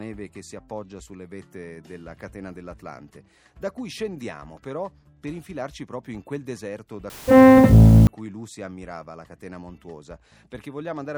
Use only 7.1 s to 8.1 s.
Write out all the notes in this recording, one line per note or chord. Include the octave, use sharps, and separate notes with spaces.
C4
A1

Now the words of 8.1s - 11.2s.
cui Lucy ammirava la catena montuosa, perché vogliamo andare